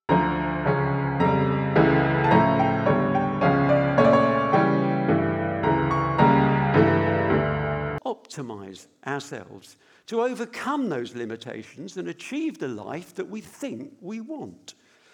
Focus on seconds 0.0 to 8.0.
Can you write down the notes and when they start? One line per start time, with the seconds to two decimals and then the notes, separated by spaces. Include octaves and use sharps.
0.09 D2 D3 F3 A#5
0.65 C#2 C#3 F3 C#4
1.20 F2 C#3 G3 A#5
1.76 C#2 C#3 E3 A3
2.24 A5
2.31 A2 F3 A3 C#4 A#5
2.59 G5
2.86 E2 D3 G3 C#5
3.15 G5
3.41 C#2 C#3 F3 C#4 F5
3.69 D5
3.97 A#2 A3 C#4 C#5
4.04 D5
4.13 C#5
4.52 C#3 E3 G3 C#4 G5
5.08 G2 E3 A3
5.63 D2 C#3 E3 A#5
5.91 C#6
6.18 C#2 C#3 G3 A#3 A#5
6.74 G2 E3 A3
7.30 D2 D3 A3 D4